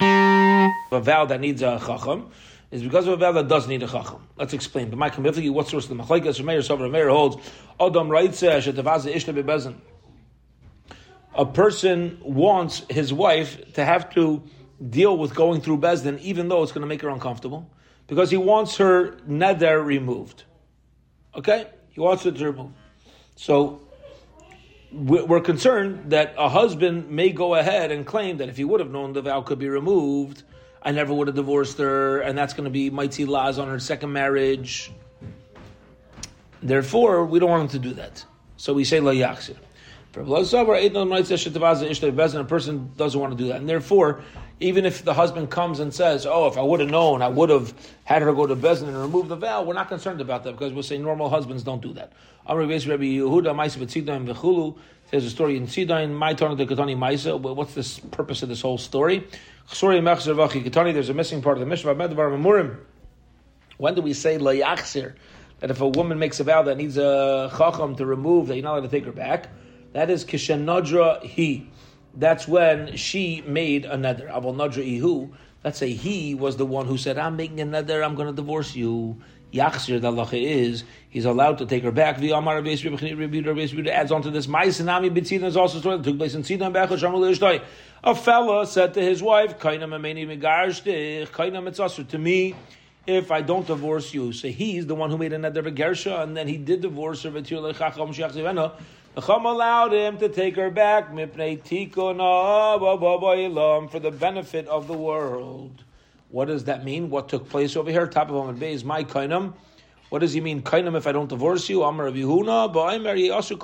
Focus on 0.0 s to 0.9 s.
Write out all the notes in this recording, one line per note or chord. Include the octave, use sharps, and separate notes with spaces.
G3 A#5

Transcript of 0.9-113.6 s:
a vow that needs a chacham is because of a vow that does need a chacham. Let's explain. But my what source of the machlekes? Meir Sover Meir holds Adam Raitze Shetavaze Ishta Bebezin a person wants his wife to have to deal with going through Bezdin, even though it's going to make her uncomfortable, because he wants her nether removed. Okay? He wants it to remove. So, we're concerned that a husband may go ahead and claim that if he would have known the vow could be removed, I never would have divorced her, and that's going to be mighty laws on her second marriage. Therefore, we don't want him to do that. So we say la yaksir. A person doesn't want to do that. And therefore, even if the husband comes and says, Oh, if I would have known, I would have had her go to Bezin and remove the vow, we're not concerned about that because we'll say normal husbands don't do that. There's a story in Sidain, my turn to Katani Maisa. What's the purpose of this whole story? There's a missing part of the Mishnah. When do we say La That if a woman makes a vow that needs a chacham to remove, that you're not allowed to take her back? That is kishenadra he. That's when she made a nether. Aval nadra ihu. Let's say he was the one who said, "I'm making a nether. I'm going to divorce you." Yachzir, the halacha is he's allowed to take her back. The Amar adds on to this. My sinami bitzina is also story that took place in Sidon Bechel A fella said to his wife, "Kaina mameni megarshtich, kaina mitzasur." To me, if I don't divorce you, so he's the one who made a nether gersha, and then he did divorce her. The Chum allowed him to take her back for the benefit of the world. What does that mean? What took place over here? Top of Amad Bay is my kainam. What does he mean, kainam, if I don't divorce you? Amar of Yehuna,